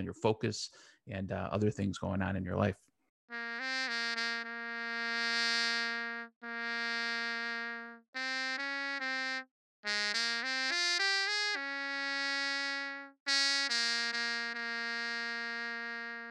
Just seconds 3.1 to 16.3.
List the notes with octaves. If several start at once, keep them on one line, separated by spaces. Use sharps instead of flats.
A#3
C4
A#3
A#3
A#3
A#3
C4
C#4
C4
G#3
A#3
C4
F4
G4
G#4
C#4
C#4
A#3
A#3
A#3